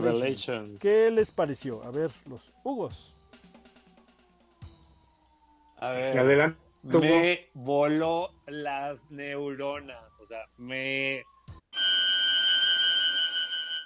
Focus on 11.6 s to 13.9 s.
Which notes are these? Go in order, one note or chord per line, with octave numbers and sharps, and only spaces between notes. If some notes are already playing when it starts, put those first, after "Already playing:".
F#6 G6